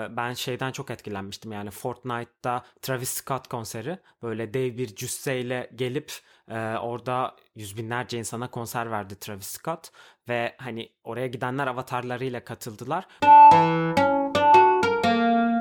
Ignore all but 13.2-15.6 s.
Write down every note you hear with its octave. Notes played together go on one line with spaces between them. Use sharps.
D4
E3
C#4
D4
F#4
A#4
A#3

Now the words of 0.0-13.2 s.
ben şeyden çok etkilenmiştim. Yani Fortnite'da Travis Scott konseri böyle dev bir cüsseyle gelip e, orada yüz binlerce insana konser verdi Travis Scott ve hani oraya gidenler avatarlarıyla katıldılar.